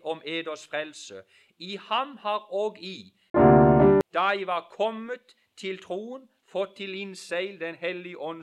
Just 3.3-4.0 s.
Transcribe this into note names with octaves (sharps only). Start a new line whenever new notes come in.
D2 C3 A#3 D4 F4
G3 D4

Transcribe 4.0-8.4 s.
da jeg var kommet til troen, fått til innseil Den hellige ånd